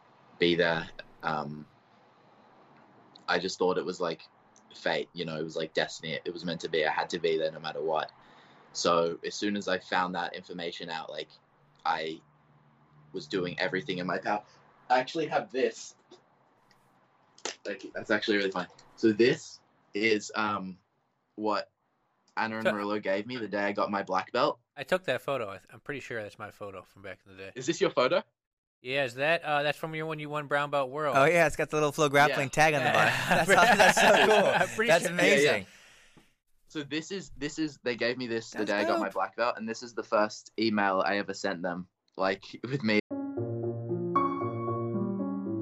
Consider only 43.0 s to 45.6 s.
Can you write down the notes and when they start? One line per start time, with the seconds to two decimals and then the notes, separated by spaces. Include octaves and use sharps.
43.11 C#4
43.37 A#2
43.63 A#2
43.89 F3
44.16 C#4 C#6
44.41 A#2
44.67 A#2
44.94 G3
45.19 C#4
45.46 A2